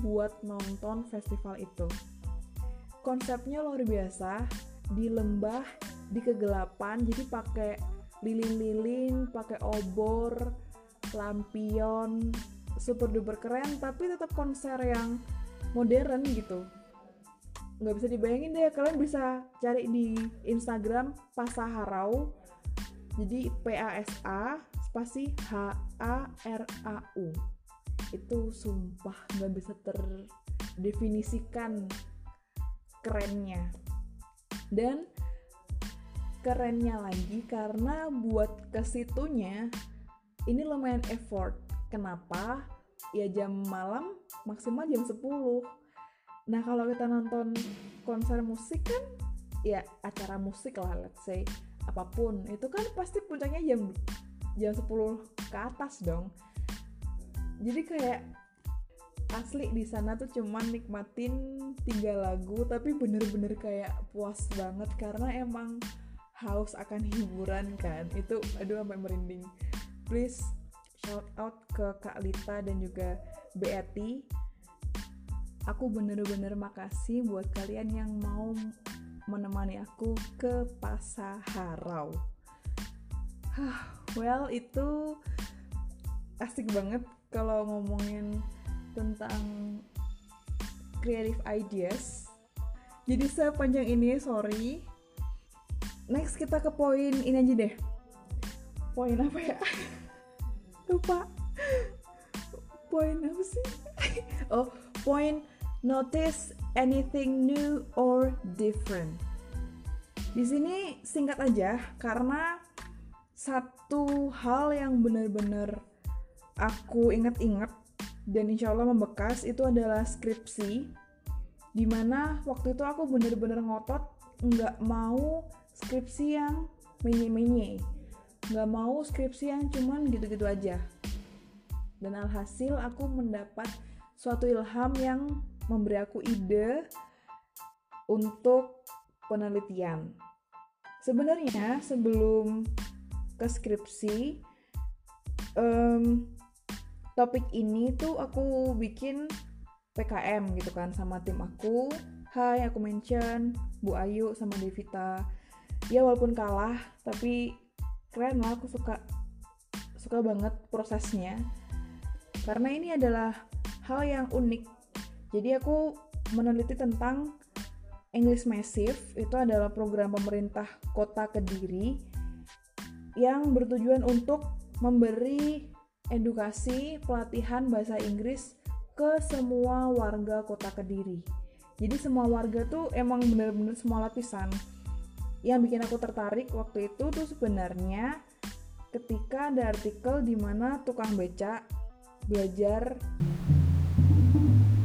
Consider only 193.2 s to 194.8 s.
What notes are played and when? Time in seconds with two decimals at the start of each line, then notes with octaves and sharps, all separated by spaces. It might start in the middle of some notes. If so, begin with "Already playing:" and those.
Already playing: D3 F3
193.48 F2 D3
193.98 F#2 D3 B3
194.10 D4
194.22 B3
194.35 D4
194.47 G#2 B3